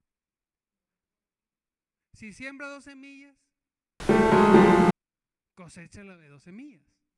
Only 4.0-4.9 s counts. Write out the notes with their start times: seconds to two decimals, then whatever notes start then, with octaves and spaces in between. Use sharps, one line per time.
4.09 G3 A3
4.31 F#3 G#3
4.54 F3 G3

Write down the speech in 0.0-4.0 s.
si siembra dos semillas,